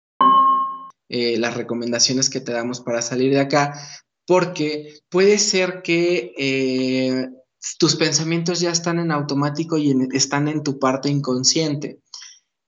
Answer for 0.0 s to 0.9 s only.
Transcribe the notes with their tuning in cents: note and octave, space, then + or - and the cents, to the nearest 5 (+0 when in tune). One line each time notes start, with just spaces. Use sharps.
C6 +45